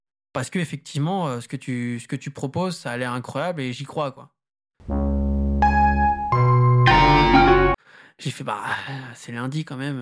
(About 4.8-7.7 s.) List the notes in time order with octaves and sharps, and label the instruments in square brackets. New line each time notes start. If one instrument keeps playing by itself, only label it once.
[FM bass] C#2
[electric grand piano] G#5
[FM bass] B2 [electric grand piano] C6
[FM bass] F#1 [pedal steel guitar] D3 G5 [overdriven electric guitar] F4 A#5
[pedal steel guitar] C#4 G5 F6
[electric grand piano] F#4 [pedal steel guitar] C#5 F#5 G#5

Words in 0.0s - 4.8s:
parce que effectivement ce que tu ce que tu proposes ça a l'air incroyable et j'y crois quoi